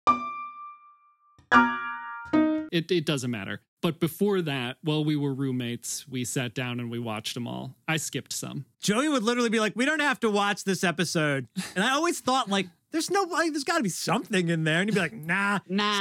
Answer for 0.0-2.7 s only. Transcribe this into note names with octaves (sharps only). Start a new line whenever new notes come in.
D6
A#5 D6 F6 F#6 G#6
D#4